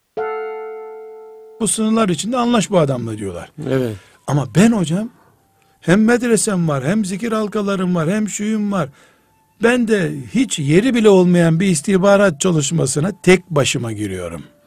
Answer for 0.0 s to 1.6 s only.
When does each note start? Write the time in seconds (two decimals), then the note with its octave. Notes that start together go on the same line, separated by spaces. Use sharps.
0.17 A4 F5 F#5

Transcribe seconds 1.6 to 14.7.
Bu sınırlar içinde anlaş bu adamla diyorlar. Evet. Ama ben hocam hem medresem var hem zikir halkalarım var hem şuyum var. Ben de hiç yeri bile olmayan bir istihbarat çalışmasına tek başıma giriyorum.